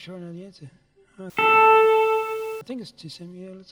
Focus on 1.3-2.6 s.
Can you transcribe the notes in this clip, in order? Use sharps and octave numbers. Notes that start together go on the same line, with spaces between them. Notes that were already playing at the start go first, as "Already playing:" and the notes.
A4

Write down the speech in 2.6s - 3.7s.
think it's Samuel. Yeah, let's